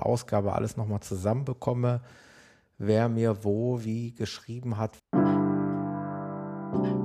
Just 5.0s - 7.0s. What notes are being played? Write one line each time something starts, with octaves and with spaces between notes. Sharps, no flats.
G2 D3 G3 E4
D2 C3 G3 D4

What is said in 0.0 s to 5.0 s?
Ausgabe alles nochmal zusammenbekomme, wer mir wo, wie geschrieben hat,